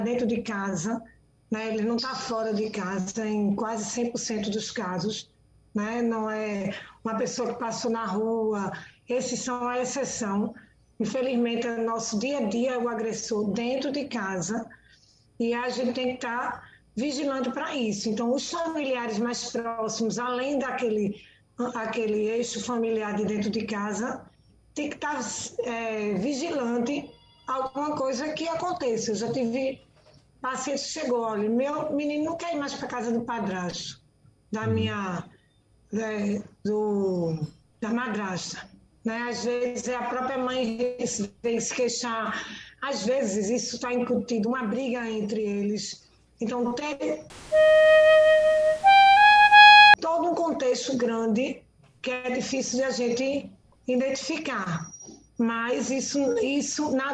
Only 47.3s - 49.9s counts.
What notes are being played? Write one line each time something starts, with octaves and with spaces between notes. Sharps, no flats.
D#5
G5
G#5
G#5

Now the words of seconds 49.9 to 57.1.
todo um contexto grande que é difícil de a gente identificar. Mas isso, isso, na